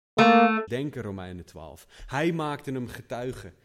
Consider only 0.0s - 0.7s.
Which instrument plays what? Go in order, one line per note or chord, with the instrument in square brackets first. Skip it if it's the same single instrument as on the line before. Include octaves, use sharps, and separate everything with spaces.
[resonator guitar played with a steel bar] A3 [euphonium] A#3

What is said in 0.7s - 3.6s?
denken, Romeinen 12. Hij maakte hem getuige,